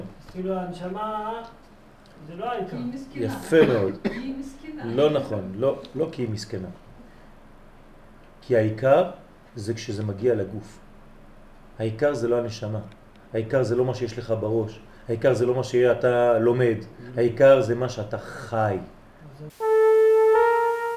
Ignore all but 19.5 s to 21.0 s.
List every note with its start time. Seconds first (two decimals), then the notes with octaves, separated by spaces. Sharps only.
19.61 A4
20.35 A#4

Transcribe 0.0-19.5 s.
אז כאילו הנשמה זה לא העיקר. כי היא מסכנה. יפה מאוד. היא מסכנה. לא נכון, לא, לא כי היא מסכנה. כי העיקר זה כשזה מגיע לגוף. העיקר זה לא הנשמה. העיקר זה לא מה שיש לך בראש. העיקר זה לא מה שאתה לומד. העיקר זה מה שאתה חי.